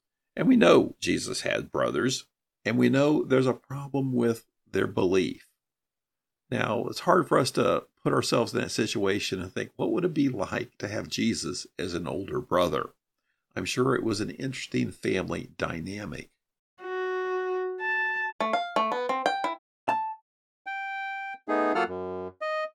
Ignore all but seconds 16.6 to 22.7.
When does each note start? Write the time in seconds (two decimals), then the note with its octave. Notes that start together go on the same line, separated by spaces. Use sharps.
16.82 F#4
17.81 A5
18.40 A3
18.53 F5
18.76 A3
18.92 B3
19.09 C4
19.26 G5
19.44 E4
19.89 A5
20.67 G5
21.48 A3 B3 D#4 G#4
21.75 F#3 A#3 F4 A4 F#5 F6
21.88 F#2
22.41 D#5